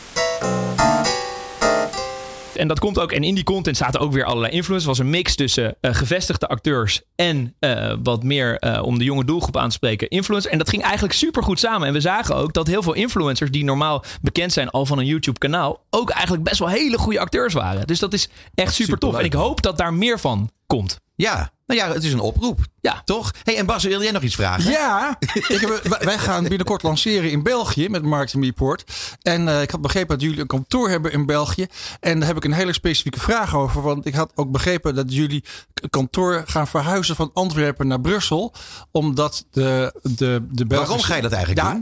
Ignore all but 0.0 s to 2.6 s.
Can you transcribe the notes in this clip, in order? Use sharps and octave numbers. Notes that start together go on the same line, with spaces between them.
B4 C#5 E5 A#5
B1 C4
D3 D#3 A3 A#3 D4 D#4
F#4 G4 B4 C#5 G5 G#5
D#3 A3 D4 D#4 G#4 C5
G4 C5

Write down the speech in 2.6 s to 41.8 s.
En dat komt ook. En in die content zaten ook weer allerlei influencers. Het was een mix tussen eh, gevestigde acteurs en eh, wat meer eh, om de jonge doelgroep aan te spreken, influencers. En dat ging eigenlijk super goed samen. En we zagen ook dat heel veel influencers die normaal bekend zijn al van een YouTube-kanaal, ook eigenlijk best wel hele goede acteurs waren. Dus dat is echt super tof. En ik hoop dat daar meer van komt. Ja, nou ja, het is een oproep. Ja. Toch? Hey, en Bas, wil jij nog iets vragen? Ja, ik heb, wij- gaan binnenkort lanceren in België met Marketing Report. En eh, ik had begrepen dat jullie een kantoor hebben in België. En daar heb ik een hele specifieke vraag over. Want ik had ook begrepen dat jullie kantoor gaan verhuizen van Antwerpen naar Brussel. Omdat de, de, de Belgische... Waarom ga je dat eigenlijk ja, doen?